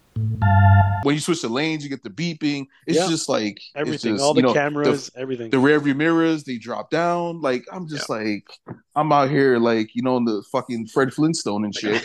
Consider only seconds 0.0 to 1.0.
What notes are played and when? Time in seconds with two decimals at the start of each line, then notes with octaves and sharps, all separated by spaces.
0.16 A2
0.42 G2 F5 A5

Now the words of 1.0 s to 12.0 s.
When you switch the lanes, you get the beeping. It's Yeah. just like Everything, just, all the you know, cameras, everything. the rear view mirrors they drop down. Like I'm just like I'm out here like you know in the fucking Fred Flintstone and shit.